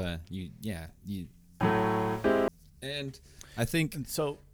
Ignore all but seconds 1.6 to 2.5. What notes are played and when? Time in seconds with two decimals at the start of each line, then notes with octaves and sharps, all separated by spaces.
1.61 A2 F#3 A3
2.24 G#3 C4 E4 G4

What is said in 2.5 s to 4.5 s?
and i think And so